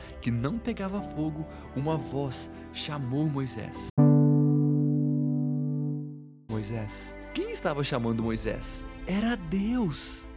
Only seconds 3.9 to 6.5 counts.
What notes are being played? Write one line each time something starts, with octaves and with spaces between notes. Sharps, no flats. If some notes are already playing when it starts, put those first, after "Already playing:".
D3 B3 D4